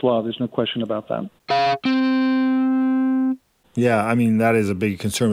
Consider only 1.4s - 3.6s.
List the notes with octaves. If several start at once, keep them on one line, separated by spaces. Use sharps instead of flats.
G#4 F5
C4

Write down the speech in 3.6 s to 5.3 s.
Yeah, I mean that is a big concern.